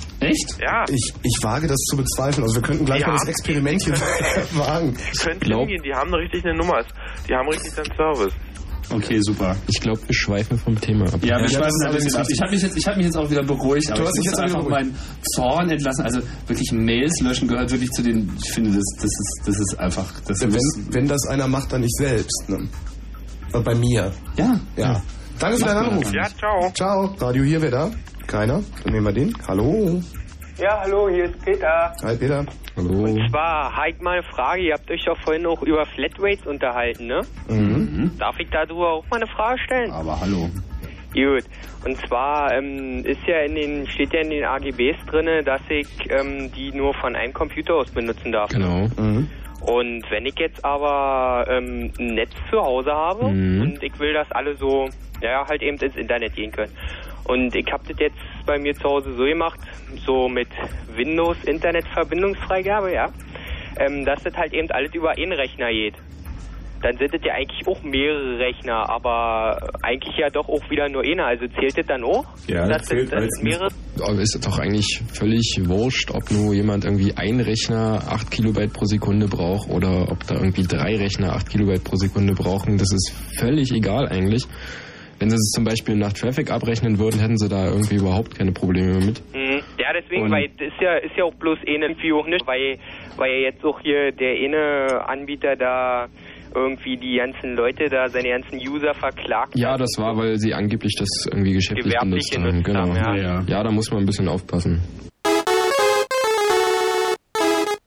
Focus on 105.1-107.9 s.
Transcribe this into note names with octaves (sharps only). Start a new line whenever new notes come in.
E4 G#4
F#4 A4
C#5
G#4 C5
C5
A4
G#4
F#4 A4
A4
E4 G#4
G#4